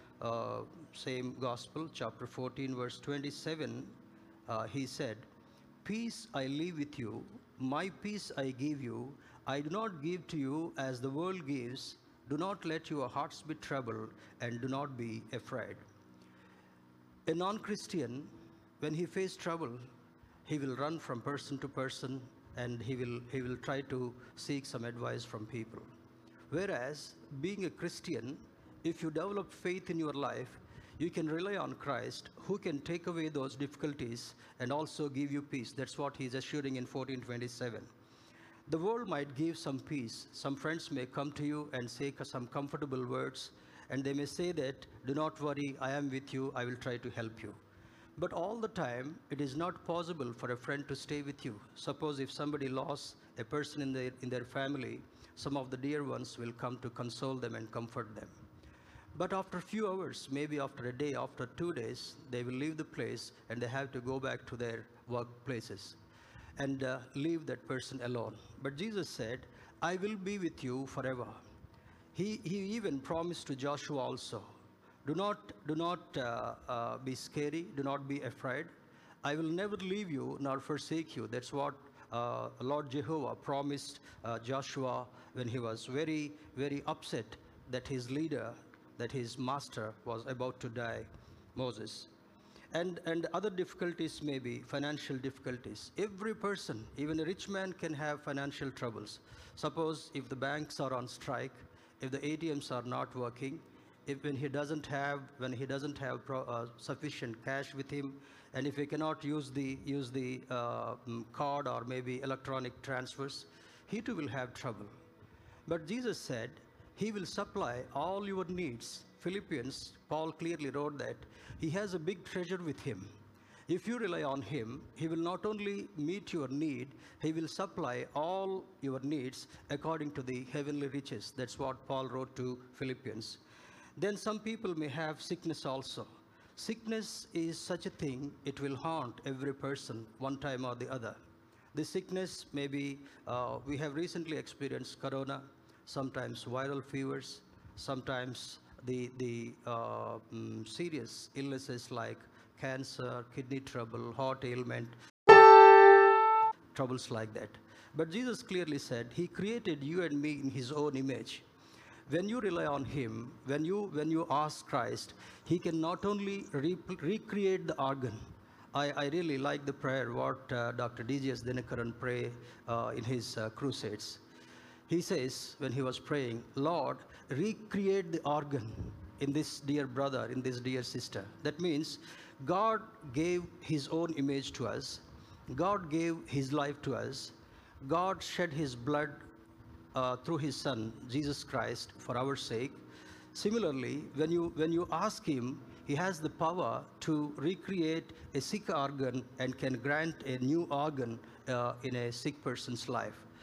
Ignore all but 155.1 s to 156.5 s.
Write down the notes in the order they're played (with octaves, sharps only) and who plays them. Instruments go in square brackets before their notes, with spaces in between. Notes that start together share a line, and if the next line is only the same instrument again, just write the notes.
[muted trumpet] G4 [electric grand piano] A4 A5